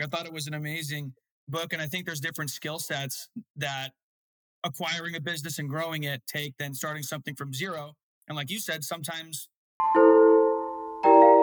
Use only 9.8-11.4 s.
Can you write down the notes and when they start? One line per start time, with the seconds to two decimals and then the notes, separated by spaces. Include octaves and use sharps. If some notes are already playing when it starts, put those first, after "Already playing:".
Already playing: A5 C6
9.95 E4 A4 C5
11.03 E4 G4 A#4 D5 G5 A#5
11.22 F5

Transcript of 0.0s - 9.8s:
I thought it was an amazing book, and I think there's different skill sets that acquiring a business and growing it take than starting something from zero. And like you said, sometimes